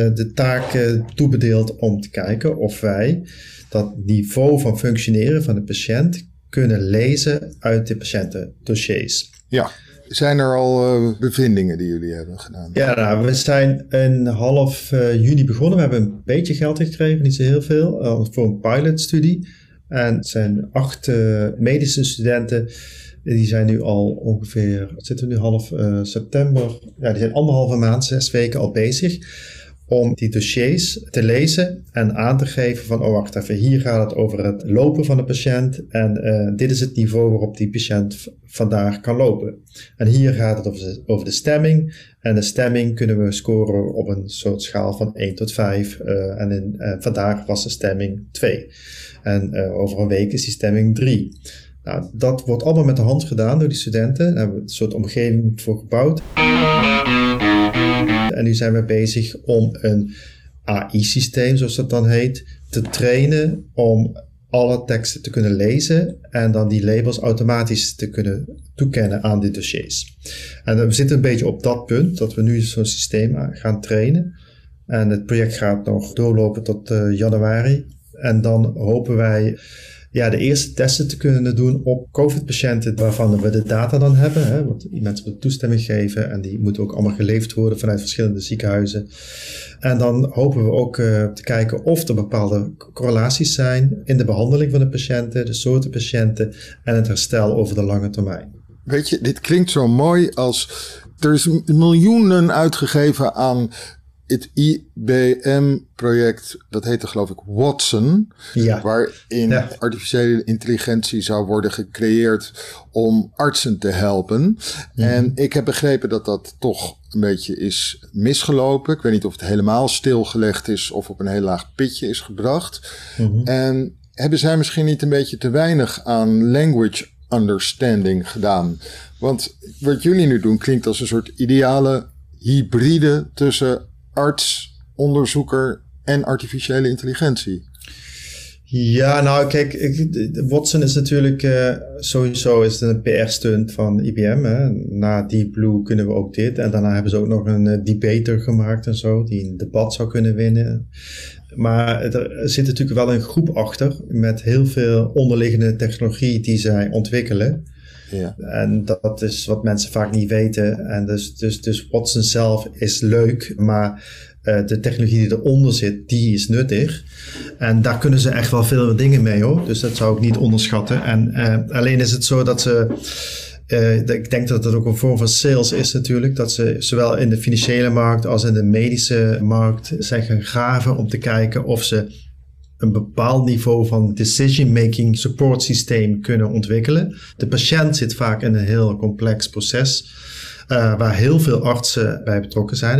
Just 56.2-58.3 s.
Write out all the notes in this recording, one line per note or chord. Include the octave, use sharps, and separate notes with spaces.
D#3 B3
E3
D#3
A3
B2
C#3
B2 B3
G#2 D#4
B2 E4
D#4
A2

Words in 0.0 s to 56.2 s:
de taak toebedeeld om te kijken of wij dat niveau van functioneren van de patiënt kunnen lezen uit de patiëntendossiers. Ja. Zijn er al bevindingen die jullie hebben gedaan? Ja, nou, we zijn in half juni begonnen. We hebben een beetje geld gekregen, niet zo heel veel, voor een pilotstudie. En het zijn acht medische studenten die zijn nu al ongeveer, zitten we nu half september, ja, die zijn anderhalve maand, zes weken al bezig om die dossiers te lezen en aan te geven van, oh wacht even, hier gaat het over het lopen van de patiënt en uh, dit is het niveau waarop die patiënt vandaag kan lopen. En hier gaat het over de, stemming en de stemming kunnen we scoren op een soort schaal van 1 tot 5 uh, eh, en vandaag was de stemming 2 en over een week is die stemming 3. Nou, dat wordt allemaal met de hand gedaan door die studenten. Daar hebben we een soort omgeving voor gebouwd.